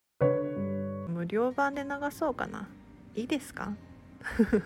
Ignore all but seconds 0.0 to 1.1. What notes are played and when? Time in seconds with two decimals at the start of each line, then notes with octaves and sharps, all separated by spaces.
0.21 D3 B4 C#5
0.56 G2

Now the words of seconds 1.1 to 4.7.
無料版で流そうかな？いいですか？